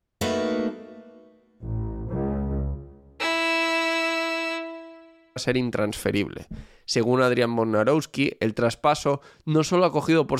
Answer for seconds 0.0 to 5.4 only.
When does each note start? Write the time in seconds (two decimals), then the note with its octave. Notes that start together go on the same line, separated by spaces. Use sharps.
0.21 A3 A#3 D#4 F#4 B4 E5
1.62 A1
2.10 C#2
3.20 E4 E6